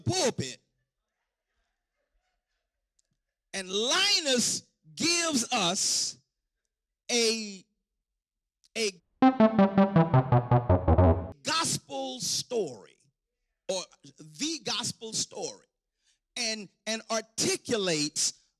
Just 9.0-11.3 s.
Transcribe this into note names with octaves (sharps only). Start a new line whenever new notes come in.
C4
A3
G3
G3
E3
C3
B2
B2
F#2
E2
F#2
E2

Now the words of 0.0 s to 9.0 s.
pulpit. And Linus gives us a, a